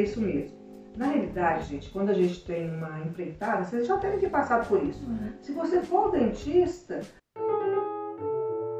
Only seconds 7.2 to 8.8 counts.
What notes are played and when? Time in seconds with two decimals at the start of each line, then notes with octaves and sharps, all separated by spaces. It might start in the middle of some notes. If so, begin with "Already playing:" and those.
7.36 A2 A4
7.46 A#2 G#4
7.55 A2
7.60 A#2 G4
7.73 A2 G#4
8.18 G2 A4
8.28 C3
8.39 B2
8.49 A2
8.59 A#2